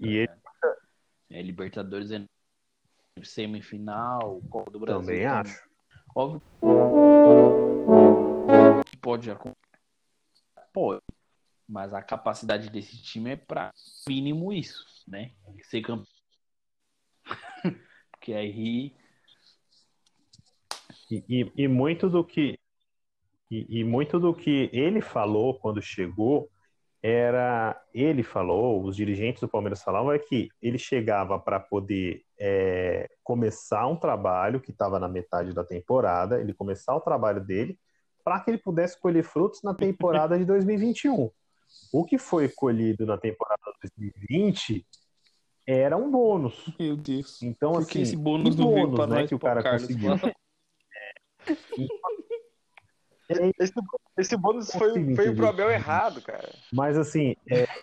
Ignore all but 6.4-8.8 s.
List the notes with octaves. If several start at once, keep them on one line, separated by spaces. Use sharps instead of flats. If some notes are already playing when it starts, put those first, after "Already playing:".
B2 A3 E4
D4
B2 A3
G#2 F#3 A3
A2 G#3 C#4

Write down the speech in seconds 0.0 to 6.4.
tá E ele-? É, Libertadores é semifinal, Copa do Brasil. Também acho. Óbvio